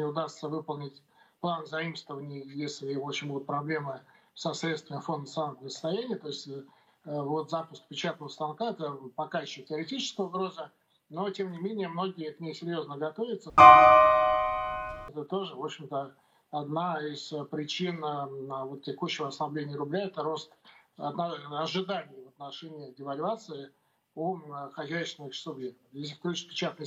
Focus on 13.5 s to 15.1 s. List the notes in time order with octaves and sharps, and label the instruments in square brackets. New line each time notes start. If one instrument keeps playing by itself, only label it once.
[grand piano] D#5 F#5 C6 D6 D#6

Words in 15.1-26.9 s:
это тоже, в общем-то, одна из причин вот, текущего ослабления рубля– это рост ожиданий в отношении девальвации у хозяйственных субъектов. Если включить печатный